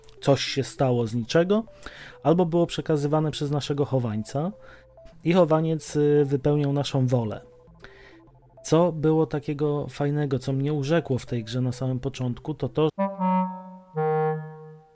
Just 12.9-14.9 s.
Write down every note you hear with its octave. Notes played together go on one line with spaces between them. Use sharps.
G3
F#3
D#3